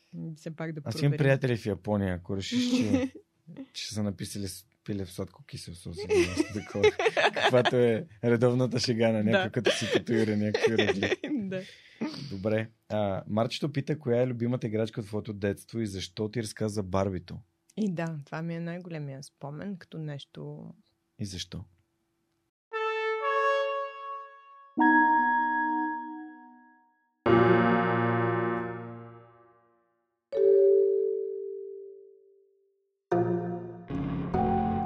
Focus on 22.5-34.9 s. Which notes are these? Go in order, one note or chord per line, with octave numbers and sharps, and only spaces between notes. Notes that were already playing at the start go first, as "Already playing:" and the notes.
A4
C#5
B3 D#4 F#5 A#5 G#6
A#2 F3 F#3
G4 A4 C#5
A#1 F3
G#1 F2 C#3
F#1 F2 B2 A3 F#5 G5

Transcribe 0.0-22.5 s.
все пак да Аз проверим. имам приятели в Япония, ако решиш, че, че са написали пиле в сладко кисел сос. Каквато е редовната шега на някой, Да. като си татуира някакви ръгли. да. Добре. А, Марчето пита, коя е любимата играчка от твоето детство и защо ти разказа за Барбито? И да, това ми е най-големия спомен, като нещо И защо?